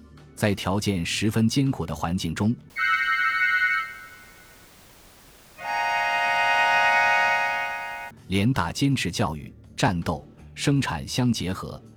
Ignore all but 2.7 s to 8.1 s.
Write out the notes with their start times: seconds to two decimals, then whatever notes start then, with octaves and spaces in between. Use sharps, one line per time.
2.76 E6 F#6 G6 A#6 C7 C#7
5.61 C#5 D#5 F5 F#5 G#5 A#5